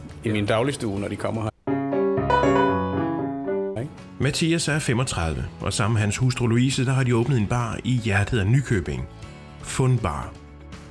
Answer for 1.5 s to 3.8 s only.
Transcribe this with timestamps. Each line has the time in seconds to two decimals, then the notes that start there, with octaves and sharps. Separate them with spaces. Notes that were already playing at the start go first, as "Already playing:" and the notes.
1.67 C#3
1.92 G3 C#4
2.17 C#2
2.30 B4
2.43 C#3 G3 C#5
2.55 B4
2.68 F#2
2.93 C#3 E3
3.19 C#3
3.44 G3 D4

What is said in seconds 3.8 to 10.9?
Ikke? Mathias er 35, og sammen med hans hustru Louise, der har de åbnet en bar i hjertet af Nykøbing. Fundbar.